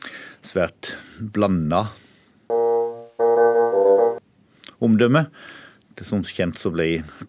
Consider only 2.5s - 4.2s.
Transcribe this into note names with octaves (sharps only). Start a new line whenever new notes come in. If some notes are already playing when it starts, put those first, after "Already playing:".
Already playing: A#2
A#2
A#2
A#2
G2
G2
A#2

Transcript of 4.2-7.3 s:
omdømme. Det Som kjent så ble